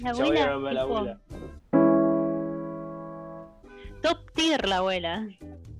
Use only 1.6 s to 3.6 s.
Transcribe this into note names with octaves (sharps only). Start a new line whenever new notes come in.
E3 G#3 C#4 E4